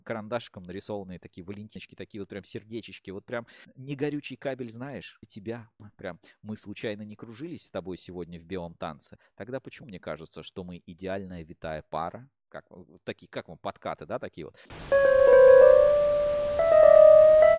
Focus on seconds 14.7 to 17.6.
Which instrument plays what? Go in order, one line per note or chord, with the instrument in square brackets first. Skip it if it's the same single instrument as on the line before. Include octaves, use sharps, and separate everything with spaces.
[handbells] C#5
C5
C#5
B4
C5
C#5
D5
E5
D#5
D5
D#5
E5